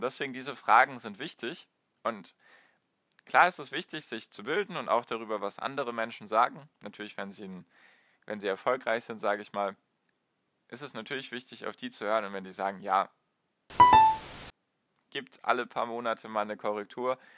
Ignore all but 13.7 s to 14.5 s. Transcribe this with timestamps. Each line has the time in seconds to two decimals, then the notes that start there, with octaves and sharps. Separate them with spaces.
13.80 B5
13.93 A5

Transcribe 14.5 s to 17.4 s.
gibt alle paar Monate mal eine Korrektur,